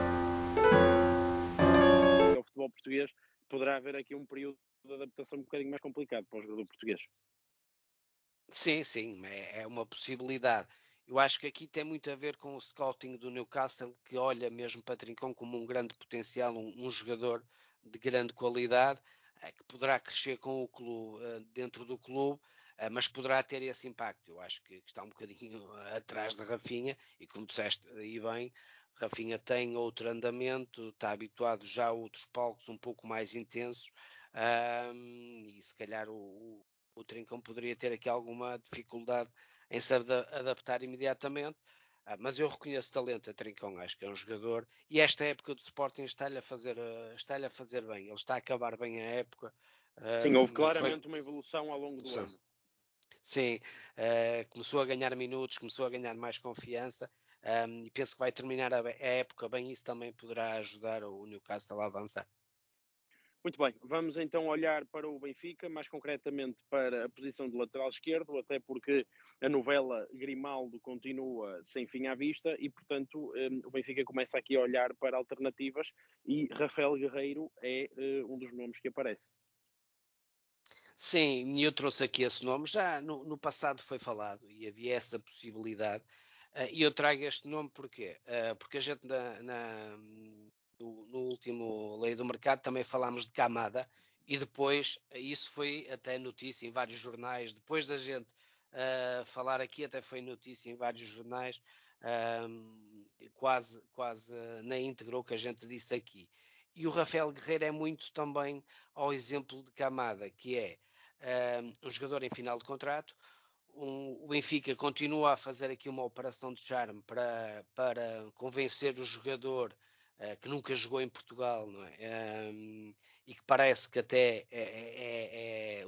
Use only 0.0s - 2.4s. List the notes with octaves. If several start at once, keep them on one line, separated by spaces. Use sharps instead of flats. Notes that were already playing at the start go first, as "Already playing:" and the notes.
Already playing: F2 F3 D5
A4
B4
F2 F3 C#5
F#2 F3 D5
D5
C#5
C#5
A4